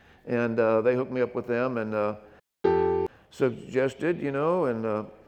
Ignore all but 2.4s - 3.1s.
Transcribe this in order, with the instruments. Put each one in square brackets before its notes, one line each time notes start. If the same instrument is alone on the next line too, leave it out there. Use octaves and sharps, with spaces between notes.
[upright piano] F2 G4 A4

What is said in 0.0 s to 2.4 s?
And uh, they hooked me up with them and uh,